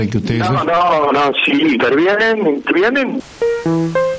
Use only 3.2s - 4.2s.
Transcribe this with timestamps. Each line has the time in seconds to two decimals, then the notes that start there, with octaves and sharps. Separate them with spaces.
3.42 A#4
3.65 E3
3.95 C5